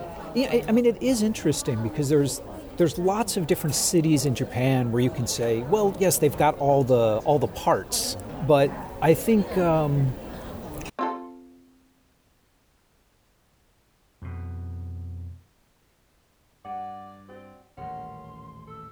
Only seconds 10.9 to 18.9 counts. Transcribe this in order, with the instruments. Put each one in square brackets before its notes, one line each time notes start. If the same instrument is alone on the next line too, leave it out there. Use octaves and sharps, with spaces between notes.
[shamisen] C4 F4 A4
[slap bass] F2 B2
[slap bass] G2 [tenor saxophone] D5 [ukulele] F#5
[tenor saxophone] C4 [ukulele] F#4 D5 G5
[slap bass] D#1 A1 [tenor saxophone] C#4 [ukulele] A#4 F#5 [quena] C6
[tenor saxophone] A4 [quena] E6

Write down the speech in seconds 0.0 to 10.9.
Yeah, I mean, it is interesting because there's there's lots of different cities in Japan where you can say, well, yes, they've got all the all the parts, but I think um,